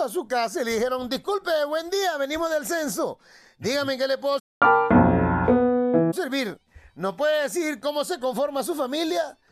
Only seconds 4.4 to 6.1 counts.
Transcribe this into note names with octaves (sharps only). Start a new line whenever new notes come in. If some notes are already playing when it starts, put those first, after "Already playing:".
A#4 G5 A5 B5 D6 F6
B1 F2
B3
E3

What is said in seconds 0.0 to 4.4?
a su casa y le dijeron, disculpe, buen día, venimos del censo. Dígame en qué le puedo